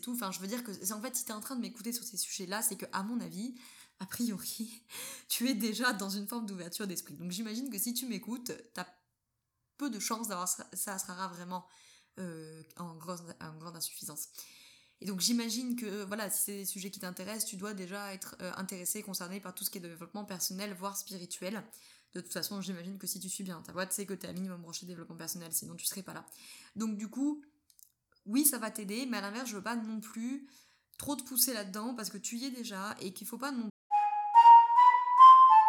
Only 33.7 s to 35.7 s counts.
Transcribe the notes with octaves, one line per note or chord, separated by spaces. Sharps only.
G#5
A#5
B5
C6
A5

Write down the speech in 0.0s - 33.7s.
tout. Enfin, je veux dire que, en fait, si t'es en train de m'écouter sur ces sujets-là, c'est que, à mon avis, a priori, tu es déjà dans une forme d'ouverture d'esprit. Donc j'imagine que si tu m'écoutes, t'as peu de chances d'avoir ça, ça sera vraiment euh, en, en grande insuffisance. Et donc j'imagine que voilà, si c'est des sujets qui t'intéressent, tu dois déjà être euh, intéressé, concerné par tout ce qui est développement personnel, voire spirituel. De toute façon, j'imagine que si tu suis bien ta boîte, c'est que t'es à minimum branché développement personnel, sinon tu serais pas là. Donc du coup, oui, ça va t'aider, mais à l'inverse, je veux pas non plus trop te pousser là-dedans parce que tu y es déjà et qu'il faut pas non